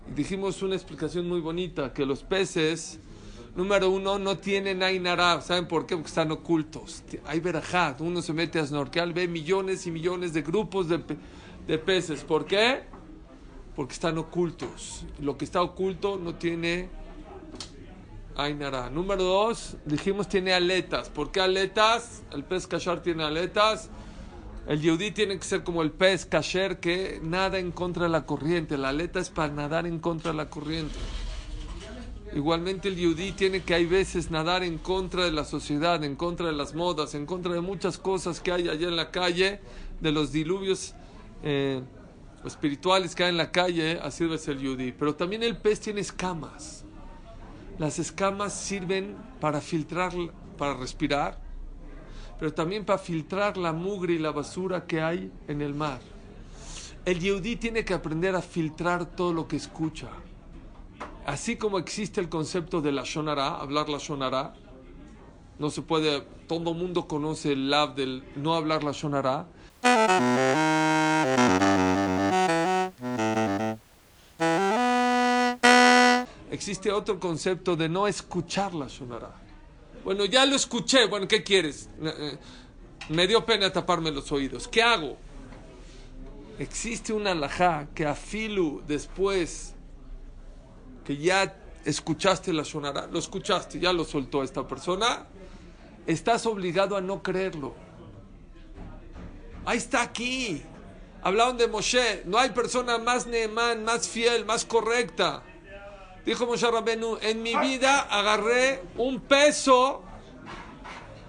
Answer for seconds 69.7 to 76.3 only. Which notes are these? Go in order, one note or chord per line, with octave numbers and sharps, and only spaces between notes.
B3
A3
F#3
B2
C3
D#3
C3
B2
F#2
G2
F#2
G2
F#2
G2
F#3
E3
F#3
B2
A2
A2
G2
A2
E3
G3
A3
B3
B3